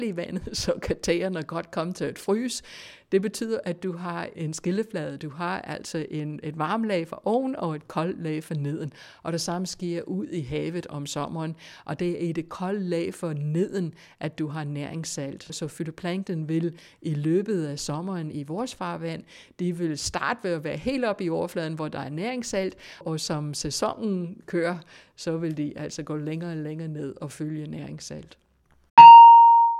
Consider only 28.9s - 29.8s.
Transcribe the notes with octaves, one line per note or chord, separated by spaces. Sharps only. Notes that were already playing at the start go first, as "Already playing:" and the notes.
A#5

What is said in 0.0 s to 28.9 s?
i vandet, så kan tæerne godt komme til at fryse. Det betyder, at du har en skilleflade. Du har altså en, et varmt lag for oven og et koldt lag for neden. Og det samme sker ud i havet om sommeren. Og det er i det kolde lag for neden, at du har næringssalt. Så fytoplankton vil i løbet af sommeren i vores farvand, de vil starte ved at være helt op i overfladen, hvor der er næringssalt, og som sæsonen kører, så vil de altså gå længere og længere ned og følge næringssalt.